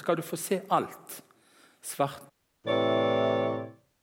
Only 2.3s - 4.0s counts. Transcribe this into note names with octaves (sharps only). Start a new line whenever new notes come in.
A2 C3 E3 C#5 D5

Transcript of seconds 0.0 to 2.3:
skal du få se alt. Svart